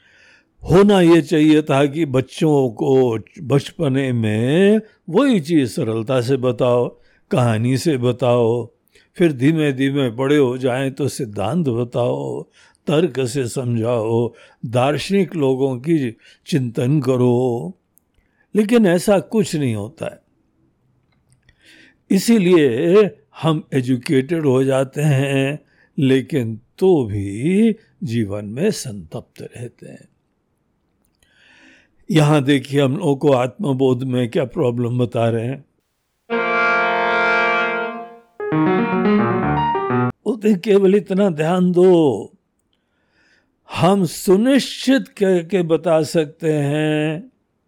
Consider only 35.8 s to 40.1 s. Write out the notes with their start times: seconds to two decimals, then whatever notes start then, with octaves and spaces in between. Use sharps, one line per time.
36.31 F3 A3 A#3
38.40 G#4
38.52 D#3
38.66 F#3
38.78 A#3
38.92 F#3
39.05 G#3
39.19 A#2
39.30 F#3
39.42 D2
39.57 A#5
39.75 G4
39.90 B2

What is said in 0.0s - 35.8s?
होना ये चाहिए था कि बच्चों को बचपने में वही चीज़ सरलता से बताओ, कहानी से बताओ, फिर धीमे धीमे बड़े हो जाएँ तो सिद्धांत बताओ, तर्क से समझाओ, दार्शनिक लोगों की चिंतन करो। लेकिन ऐसा कुछ नहीं होता है। इसीलिए हम एजुकेटेड हो जाते हैं, लेकिन तो भी जीवन में संतप्त रहते हैं। यहाँ देखिए हम लोगों को आत्मबोध में क्या प्रॉब्लम बता रहे हैं?